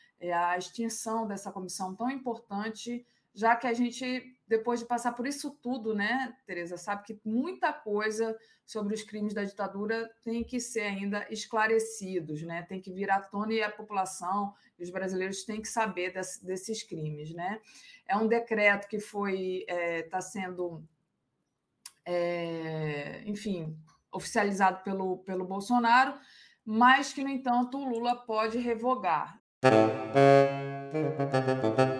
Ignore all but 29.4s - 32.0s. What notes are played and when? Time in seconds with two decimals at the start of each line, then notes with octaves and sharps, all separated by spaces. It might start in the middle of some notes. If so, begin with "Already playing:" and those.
29.64 C3
29.71 A2
30.15 C#3
30.94 D#3
31.03 C#3
31.19 C#3
31.33 C3
31.47 C3
31.63 A2
31.78 C3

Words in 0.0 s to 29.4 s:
é a extinção dessa comissão tão importante já que a gente, depois de passar por isso tudo, né, Tereza, sabe que muita coisa sobre os crimes da ditadura tem que ser ainda esclarecidos, né? Tem que vir à tona e a população os brasileiros têm que saber desse, desses crimes, né? É um decreto que foi está é, tá sendo, é, enfim, oficializado pelo, pelo Bolsonaro, mas que, no entanto, o Lula pode revogar.